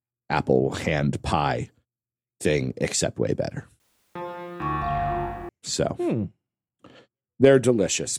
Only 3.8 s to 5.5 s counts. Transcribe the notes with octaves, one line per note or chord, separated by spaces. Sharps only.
F3
D2 D#4 C#6
F#1 F5
F4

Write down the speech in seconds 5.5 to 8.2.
So Hmm. they're delicious.